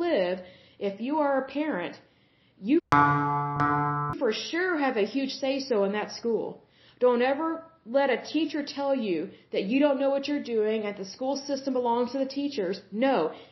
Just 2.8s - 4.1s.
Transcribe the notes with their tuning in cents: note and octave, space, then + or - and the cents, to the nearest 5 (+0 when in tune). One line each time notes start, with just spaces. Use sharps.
D3 -35
D3 -15